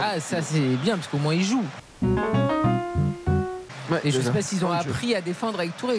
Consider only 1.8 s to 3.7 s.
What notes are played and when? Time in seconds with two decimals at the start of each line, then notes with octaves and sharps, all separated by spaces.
2.02 C#2 B2 F#3 G3 B3
2.17 G#3
2.23 A3
2.33 B2 G3 C4 C#4
2.49 D#4
2.64 B2 G3 C4 F4
2.95 F2 D3 G3
3.26 F2 D3 G3 F#4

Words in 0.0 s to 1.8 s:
Ah ça c'est bien parce qu'au moins ils